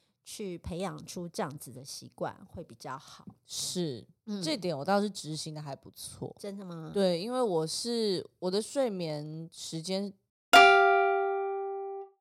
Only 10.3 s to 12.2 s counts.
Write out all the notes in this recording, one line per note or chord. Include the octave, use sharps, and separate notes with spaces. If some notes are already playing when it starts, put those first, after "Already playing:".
G4 F5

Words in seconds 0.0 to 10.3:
去培养出这样子的习惯会比较好，是，嗯、这点我倒是执行的还不错。真的吗？对，因为我是我的睡眠时间